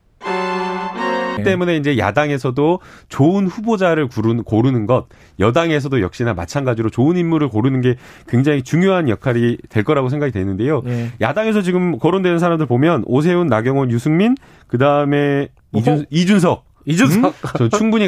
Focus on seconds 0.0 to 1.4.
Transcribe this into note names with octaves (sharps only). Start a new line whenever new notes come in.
F#3 G3 A5 C6
F#3 A#3 C4 C5 C#5 A#5